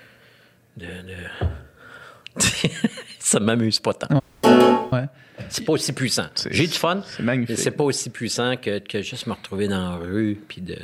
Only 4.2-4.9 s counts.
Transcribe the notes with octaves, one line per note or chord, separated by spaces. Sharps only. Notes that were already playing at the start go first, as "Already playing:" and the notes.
B2 F#3 A3 C#4
C#4